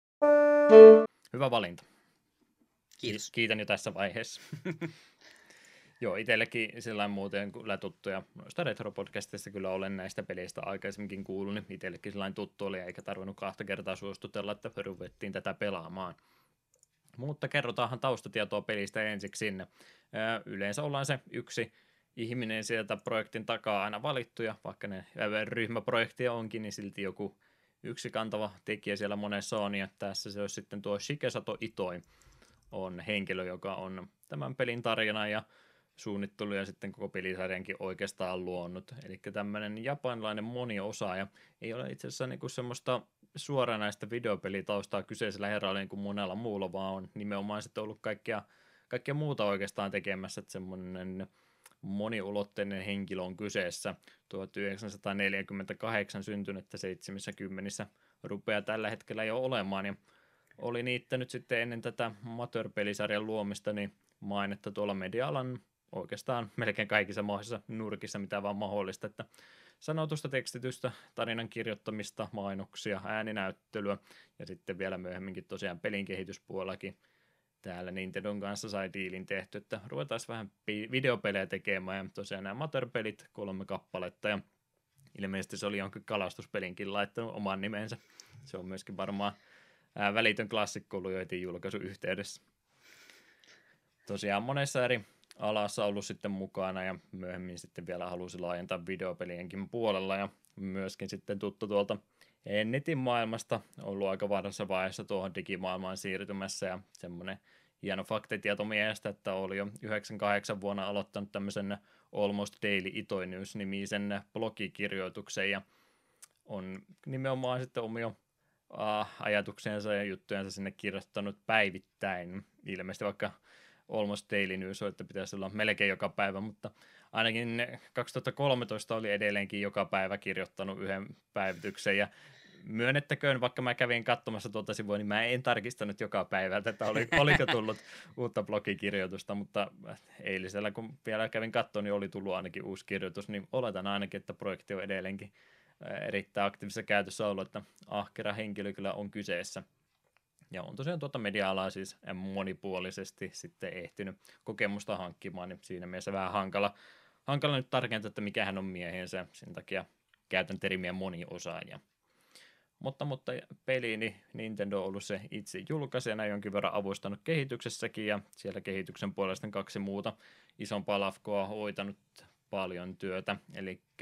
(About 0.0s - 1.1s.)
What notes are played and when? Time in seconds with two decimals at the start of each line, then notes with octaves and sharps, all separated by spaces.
0.23 D4
0.71 A3